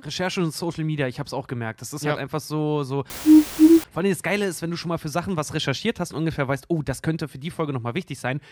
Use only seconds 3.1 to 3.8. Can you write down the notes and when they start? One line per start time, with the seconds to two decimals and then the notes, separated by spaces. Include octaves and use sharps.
3.26 D#4
3.59 D#4
3.68 E4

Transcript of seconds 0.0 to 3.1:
Recherche und Social Media, ich habe es auch gemerkt. Das ist Ja. halt einfach so, so.